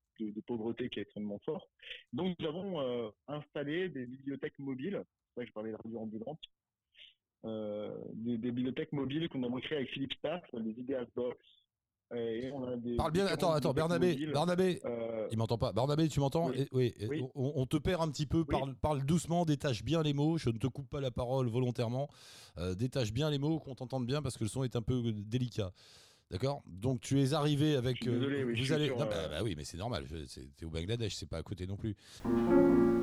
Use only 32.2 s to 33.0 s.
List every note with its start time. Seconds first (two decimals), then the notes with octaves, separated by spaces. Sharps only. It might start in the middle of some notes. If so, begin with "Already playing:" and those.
32.25 A#2
32.47 F3 C#4
32.69 A#2